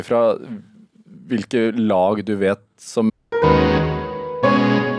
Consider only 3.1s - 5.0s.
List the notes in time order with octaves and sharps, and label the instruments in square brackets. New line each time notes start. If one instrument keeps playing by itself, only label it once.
[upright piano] A#4
[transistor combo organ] D#2 D#3 G#3 C#4 F#4 [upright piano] B4
[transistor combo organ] B2 G#3 C#4 [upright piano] C#5